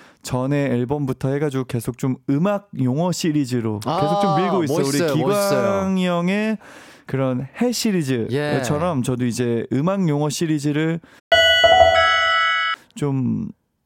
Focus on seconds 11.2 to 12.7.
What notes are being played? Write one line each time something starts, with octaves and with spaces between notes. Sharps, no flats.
E5 F#6 B6 F#7
E5
F#5
E5
E6 G#6 C#7 F#7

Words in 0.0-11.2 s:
전에 앨범부터 해가지고 계속 좀 음악 용어 시리즈로 아, 계속 좀 밀고 있어요. 멋있어요, 우리. 기광이 형의 그런 해 시리즈처럼 예. 저도 이제 음악 용어 시리즈를